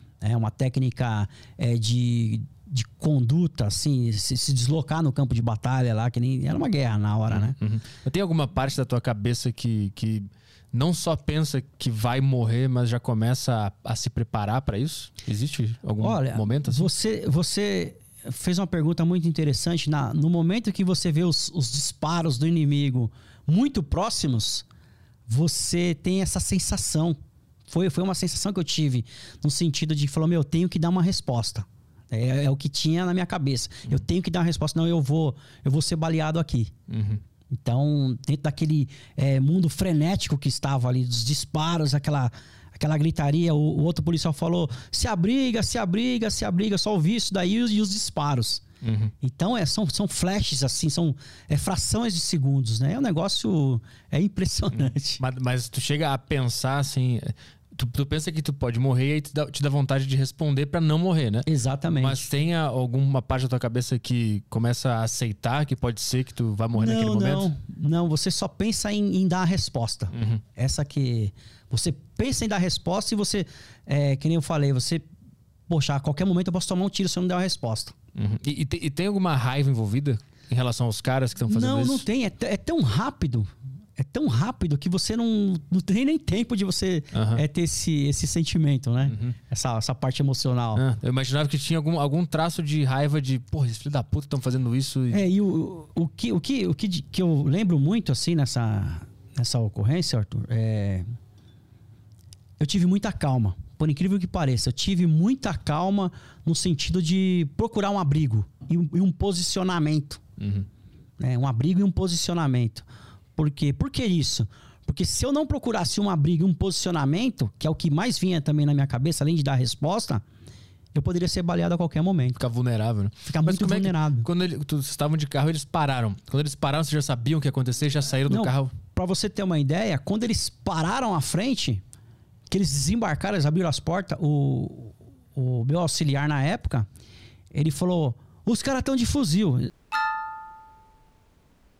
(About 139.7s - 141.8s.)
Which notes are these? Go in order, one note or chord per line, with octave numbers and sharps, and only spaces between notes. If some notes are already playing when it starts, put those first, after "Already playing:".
A5 D#6 F6 A6